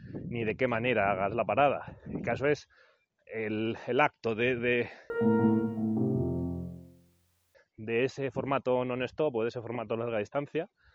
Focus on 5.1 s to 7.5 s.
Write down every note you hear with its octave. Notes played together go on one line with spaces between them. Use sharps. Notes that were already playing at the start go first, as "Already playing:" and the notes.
Already playing: A#4
A2
A2
A2
A2
C3
F2